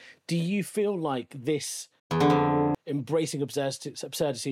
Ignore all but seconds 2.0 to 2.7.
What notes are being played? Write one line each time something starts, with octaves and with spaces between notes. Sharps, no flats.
E2
D3
F2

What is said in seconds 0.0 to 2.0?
Do you feel like this